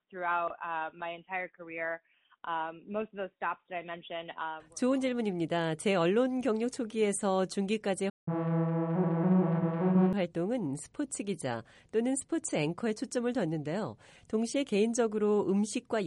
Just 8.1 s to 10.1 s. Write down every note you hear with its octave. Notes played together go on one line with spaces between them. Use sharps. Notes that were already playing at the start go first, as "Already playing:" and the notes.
E3
F#3
E3
F#3
E3
E3
F#3
F#3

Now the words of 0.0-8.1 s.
throughout uh, my entire career. Um. Um, 좋은 질문입니다. 제 언론 경력 초기에서 중기까지의